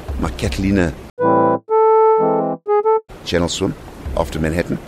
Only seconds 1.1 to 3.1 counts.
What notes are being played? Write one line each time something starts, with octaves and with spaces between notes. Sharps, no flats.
A2 E3 G3 C4 E4 B4
A4
E3 G#3 C4
G#4
A4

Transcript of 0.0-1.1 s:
my Catalina